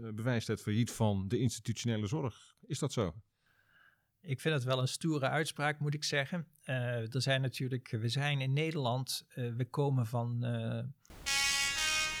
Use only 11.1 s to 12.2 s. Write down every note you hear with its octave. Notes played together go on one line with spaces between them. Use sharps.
C#4
D#4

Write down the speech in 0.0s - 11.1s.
bewijst het failliet van de institutionele zorg. Is dat zo? Ik vind het wel een stoere uitspraak, moet ik zeggen. Uh, er zijn natuurlijk, we zijn in Nederland, we komen van